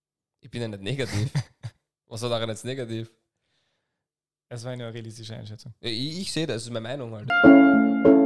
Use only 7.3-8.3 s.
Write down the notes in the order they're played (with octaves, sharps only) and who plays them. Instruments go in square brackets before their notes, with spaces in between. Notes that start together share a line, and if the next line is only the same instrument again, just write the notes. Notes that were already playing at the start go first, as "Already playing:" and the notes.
Already playing: [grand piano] F5 F6
[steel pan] C#4 E4 A4 C#5
A3
C#4 E4 A4 C#5